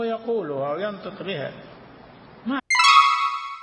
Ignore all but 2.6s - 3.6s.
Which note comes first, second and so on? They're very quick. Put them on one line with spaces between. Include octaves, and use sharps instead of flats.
C7 B5 E6 C#6 D#6